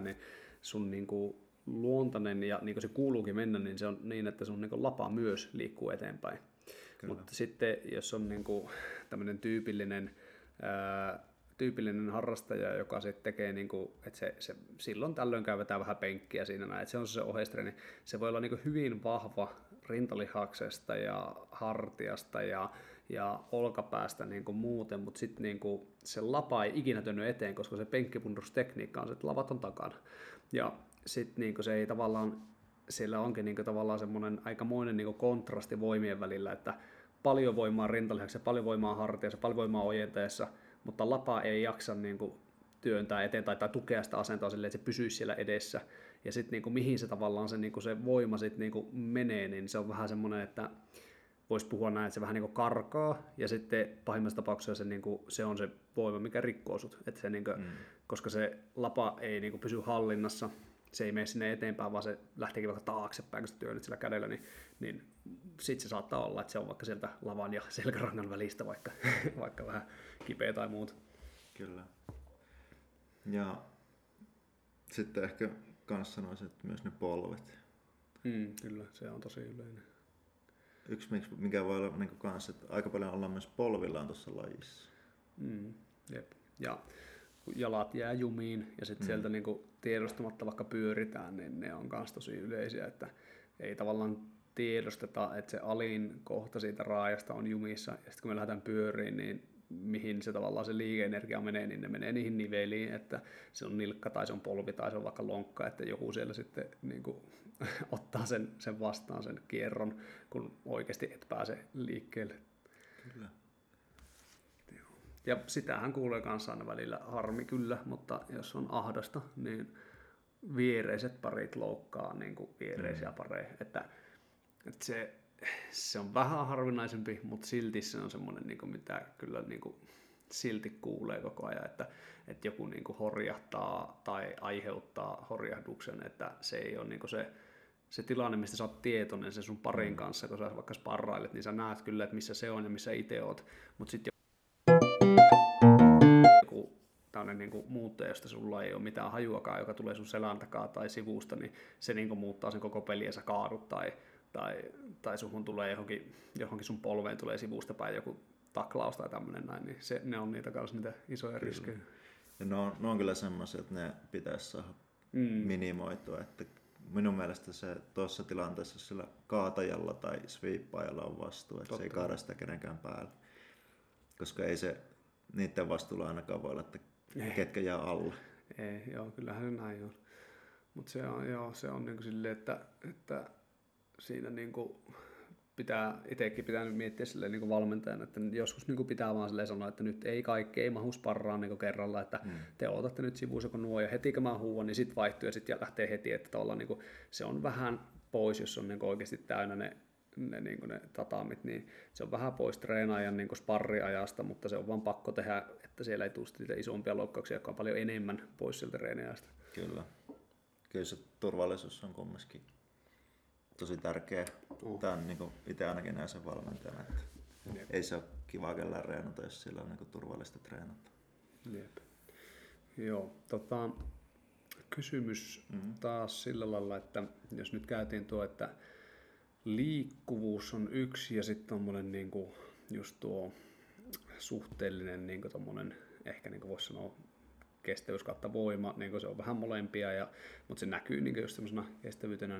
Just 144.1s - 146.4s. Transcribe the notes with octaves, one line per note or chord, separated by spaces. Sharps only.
E3
D5
G3
F5
A5
A#2
D#2
D3
F5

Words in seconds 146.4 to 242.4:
joku tämmöinen niin kuin muuttuja, josta sulla ei ole mitään hajuakaan, joka tulee sun selän takaa tai sivusta, niin se niin kuin muuttaa sen koko peli ja sä kaadut tai, tai, tai suhun tulee johonkin, johonkin sun polveen tulee sivusta päin joku taklaus tai tämmöinen näin, niin se, ne on niitä kanssa niitä isoja kyllä. riskejä. Ja ne on, ne on kyllä semmoisia, että ne pitäisi saada mm. minimoitua, että minun mielestä se tuossa tilanteessa sillä kaatajalla tai sweeppaajalla on vastuu, että Totta. se ei kaada sitä kenenkään päälle. Koska ei se niiden vastuulla ainakaan voi olla, että ei. ketkä jää alle. Ei, joo, kyllähän se näin on. Mutta se on, joo, se on niin silleen, että, että siinä niin kuin pitää, itsekin pitää nyt miettiä silleen niin valmentajana, että joskus niin pitää vaan silleen sanoa, että nyt ei kaikki, ei mahu sparraan niin kerralla, että mm. te otatte nyt sivuissa kun nuo ja heti kun mä huuan, niin sitten vaihtuu ja sitten lähtee heti, että niin kuin, se on vähän pois, jos on niin oikeasti täynnä ne ne, niin ne tatamit, niin se on vähän pois treenaajan niin sparriajasta, mutta se on vaan pakko tehdä, että siellä ei tule niitä isompia loukkauksia, jotka on paljon enemmän pois sieltä treeniajasta. Kyllä. Kyllä se turvallisuus on kumminkin tosi tärkeä. Uh. Tämä on niin itse ainakin näin sen valmentajana, että Jep. ei se ole kiva kellään reenata, jos sillä on niin turvallista treenata. Jep. Joo, tota, kysymys mm. taas sillä lailla, että jos nyt käytiin tuo, että liikkuvuus on yksi ja sitten tuommoinen niin just tuo suhteellinen niin kuin tommonen, ehkä niin kuin voisi sanoa kestävyys kautta voima, niin se on vähän molempia, ja, mutta se näkyy niin just semmoisena kestävyytenä,